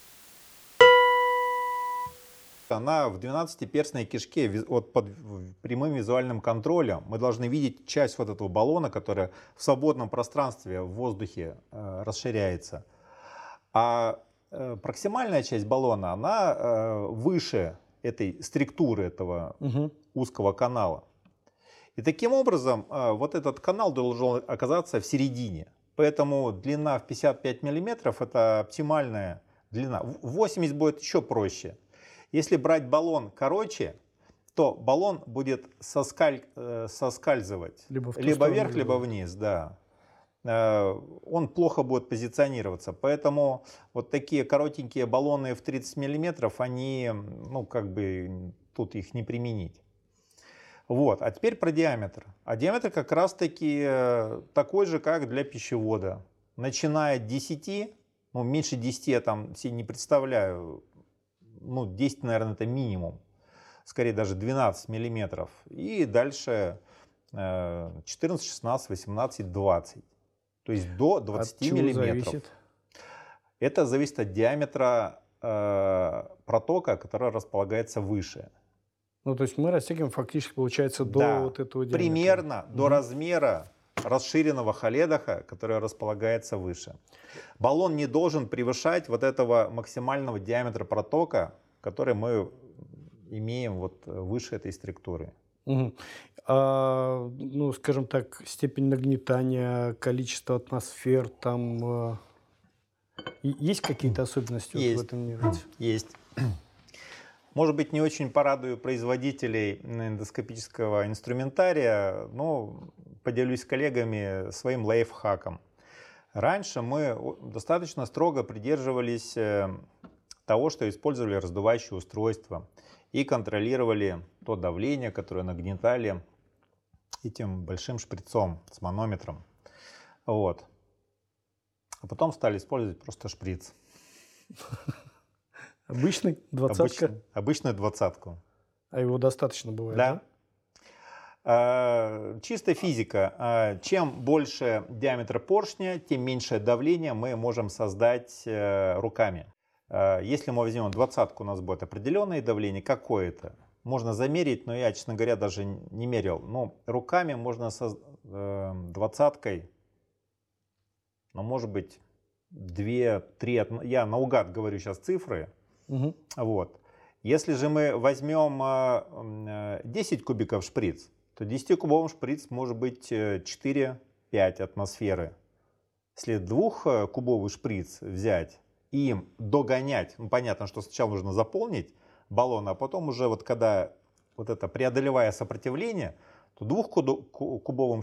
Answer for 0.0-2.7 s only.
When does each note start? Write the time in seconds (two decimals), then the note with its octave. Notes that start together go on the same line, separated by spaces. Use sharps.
0.81 B4 B5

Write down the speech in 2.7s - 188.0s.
да? она в 12-перстной кишке вот под прямым визуальным контролем. Мы должны видеть часть вот этого баллона, которая в свободном пространстве, в воздухе э, расширяется. А э, проксимальная часть баллона, она э, выше этой структуры этого угу. узкого канала. И таким образом э, вот этот канал должен оказаться в середине. Поэтому длина в 55 миллиметров это оптимальная длина. 80 будет еще проще. Если брать баллон короче, то баллон будет соскаль, э, соскальзывать либо, либо вверх, либо вниз. Да. Э, он плохо будет позиционироваться. Поэтому вот такие коротенькие баллоны в 30 миллиметров, они, ну, как бы, тут их не применить. Вот, а теперь про диаметр. А диаметр как раз таки э, такой же, как для пищевода. Начиная от 10 ну, меньше 10 я там себе не представляю. Ну, 10, наверное, это минимум. Скорее даже 12 миллиметров. И дальше 14, 16, 18, 20. То есть до 20 от миллиметров. Зависит? Это зависит от диаметра э, протока, который располагается выше. Ну, то есть мы растягиваем фактически, получается, до да, вот этого диаметра. Примерно угу. до размера расширенного халедаха, который располагается выше. Баллон не должен превышать вот этого максимального диаметра протока, который мы имеем вот выше этой структуры. Угу. А, ну, скажем так, степень нагнетания, количество атмосфер, там э, есть какие-то особенности есть. Вот в этом мире? Есть. Может быть, не очень порадую производителей эндоскопического инструментария, но поделюсь с коллегами своим лайфхаком. Раньше мы достаточно строго придерживались э, того, что использовали раздувающие устройства и контролировали то давление, которое нагнетали этим большим шприцом с манометром. Вот. А потом стали использовать просто шприц. Обычный, двадцатка? Обычный, обычную двадцатку. А его достаточно бывает? Да. да? А, чисто физика. А, чем больше диаметр поршня, тем меньшее давление мы можем создать э, руками. А, если мы возьмем двадцатку, у нас будет определенное давление, какое-то. Можно замерить, но я, честно говоря, даже не мерил. Но руками можно со э, двадцаткой, ну, может быть, 2-3, я наугад говорю сейчас цифры, Угу. Вот. Если же мы возьмем 10 э, кубиков шприц, то 10-кубовый шприц может быть 4-5 э, атмосферы. Если двухкубовый шприц взять и им догонять, ну понятно, что сначала нужно заполнить баллон, а потом уже вот когда вот это преодолевая сопротивление, то двухкубовым